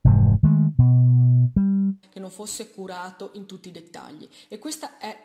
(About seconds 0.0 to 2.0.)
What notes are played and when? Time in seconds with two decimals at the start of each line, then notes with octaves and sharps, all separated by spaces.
0.05 F1 G#2 C3 E3
0.43 D#3 G#3 A3
0.79 B2
1.56 G3